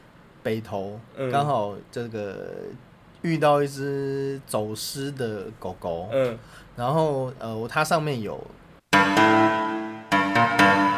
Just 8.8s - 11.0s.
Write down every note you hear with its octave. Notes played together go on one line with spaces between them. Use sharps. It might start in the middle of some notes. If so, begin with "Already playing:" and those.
G2
A2
G2
A#2
G2